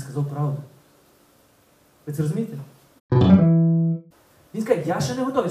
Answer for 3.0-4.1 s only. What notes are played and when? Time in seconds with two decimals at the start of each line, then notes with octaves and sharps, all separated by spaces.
3.12 B2
3.21 F#2
3.30 G3
3.38 E3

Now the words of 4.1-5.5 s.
Він каже, я ще не готовий.